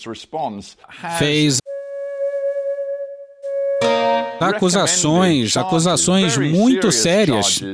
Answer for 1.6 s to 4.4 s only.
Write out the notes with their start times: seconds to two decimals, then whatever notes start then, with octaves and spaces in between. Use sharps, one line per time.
1.67 C#5
3.43 C#5
3.81 A#3 D#4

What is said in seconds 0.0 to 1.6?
fez